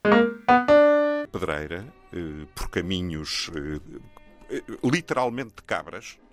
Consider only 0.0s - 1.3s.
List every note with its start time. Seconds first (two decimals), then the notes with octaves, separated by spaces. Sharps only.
0.05 G#3
0.12 A#3
0.48 B3
0.68 D4